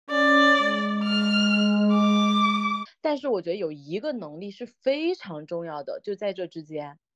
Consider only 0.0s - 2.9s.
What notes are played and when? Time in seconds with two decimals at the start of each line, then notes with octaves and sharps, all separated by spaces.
0.10 C#4 D5
0.60 G#3
1.04 F6
1.92 D6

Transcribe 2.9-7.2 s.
但是我觉得有一个能力是非常重要的，就在这之间，